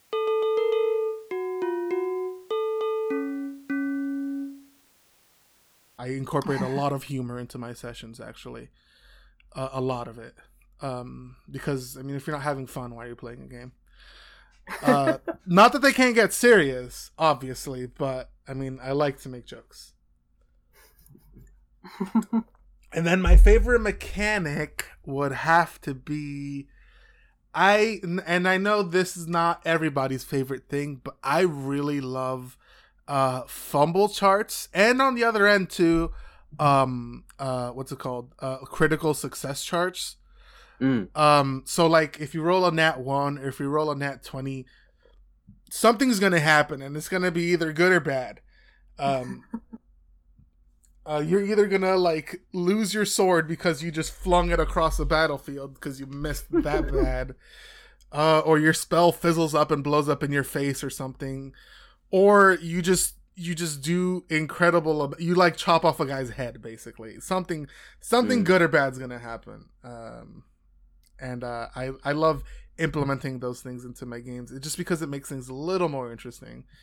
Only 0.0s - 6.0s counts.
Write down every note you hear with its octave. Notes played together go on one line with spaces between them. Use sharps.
A4
A4
A4
A#4
A4
F#4
F4
F#4
A4
A4
C#4
C#4